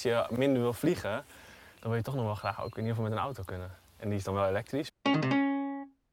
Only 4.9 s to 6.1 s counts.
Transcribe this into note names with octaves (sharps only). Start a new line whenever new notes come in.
C#4
D#3
C3
C#4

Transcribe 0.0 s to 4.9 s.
je minder wil vliegen, dan wil je toch nog wel graag ook in ieder geval met een auto kunnen. En die is dan wel elektrisch,